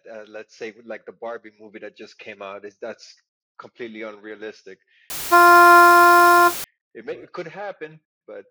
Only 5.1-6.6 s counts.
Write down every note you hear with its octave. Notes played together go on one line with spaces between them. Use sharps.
F4